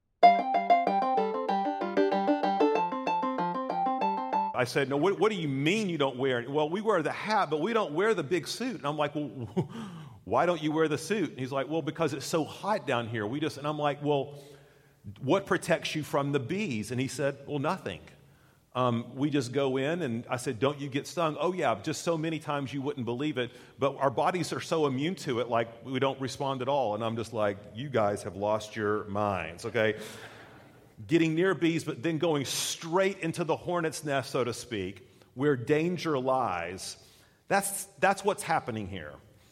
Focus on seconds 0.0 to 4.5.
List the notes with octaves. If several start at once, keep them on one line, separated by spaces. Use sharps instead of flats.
G3 F5
C4 G5
G3 F5
C4 F5
G3 G5
C4 G5
G3 A4
C4
G3 G4
D4
G3 F4
D4 G4
G3 G4
D4
G3 G4
D4 A4
F3 A5
C4
F3 A5
C4
F3
C4
F3 G5
C4
G3 A5
C4
G3 A5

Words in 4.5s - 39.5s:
I said, No, what, what, do you mean you don't wear? Well, we wear the hat, but we don't wear the big suit. And I'm like, Well, why don't you wear the suit? And he's like, Well, because it's so hot down here. We just, and I'm like, Well, what protects you from the bees? And he said, Well, nothing. Um, we just go in, and I said, Don't you get stung? Oh, yeah, just so many times you wouldn't believe it. But our bodies are so immune to it, like we don't respond at all. And I'm just like, You guys have lost your minds, okay? Getting near bees, but then going straight into the hornet's nest, so to speak, where danger lies. That's, that's what's happening here.